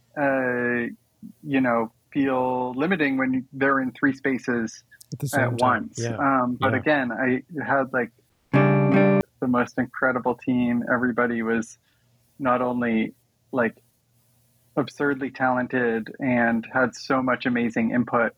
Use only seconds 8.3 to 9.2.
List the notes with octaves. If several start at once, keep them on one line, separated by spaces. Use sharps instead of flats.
C#3 G3 D4
C#3 G3 D4